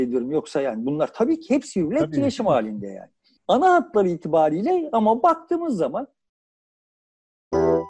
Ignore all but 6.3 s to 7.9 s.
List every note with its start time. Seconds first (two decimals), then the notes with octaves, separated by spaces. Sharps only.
7.53 E2 G4 B5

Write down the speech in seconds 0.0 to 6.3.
ediyorum. Yoksa yani bunlar tabii ki hepsi birbiriyle etkileşim halinde yani. Ana hatları itibariyle ama baktığımız zaman